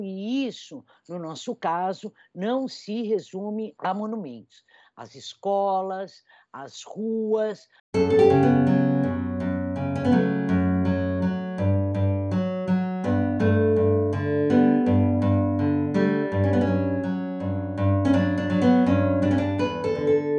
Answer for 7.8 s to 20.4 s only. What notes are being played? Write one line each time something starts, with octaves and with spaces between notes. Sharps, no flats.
F#2 A4
A4
G4
C#3
B3
F#3
F#2
F#2
C#3
C#4
B3
F#3 A3
F#2
F#3
F#3
G2
G2
F#3
F#3
G2 B3
G2 A3
G2
D3
G3 B3
G2
G2
D3
G3 A3
G2
C#4
B3
C#4
F#3
F#3
G2
G2
C#4
F#3 D4
D4
F#3
B3
G2 C#4
G2 D4
C#4
D4
E2 B4
A4
D3
A4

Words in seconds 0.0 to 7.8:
e isso, no nosso caso, não se resume a monumentos. As escolas, as ruas,